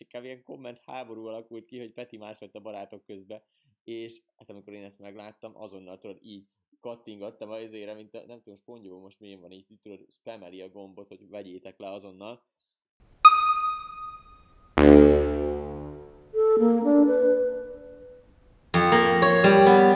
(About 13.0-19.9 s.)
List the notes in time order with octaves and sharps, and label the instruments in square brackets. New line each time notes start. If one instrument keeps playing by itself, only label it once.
[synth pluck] D#6
[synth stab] D2
[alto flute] A4
A#3
D4
B4
[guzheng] F2
A#3
C#5
G3
B3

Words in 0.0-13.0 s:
inkább ilyen komment háború alakult ki, hogy Peti más lett a barátok közben, és hát amikor én ezt megláttam, azonnal tudod, így kattingattam az izére, mint a, nem tudom, Spongyóban most milyen van, így, így tudod, spameli a gombot, hogy vegyétek le azonnal.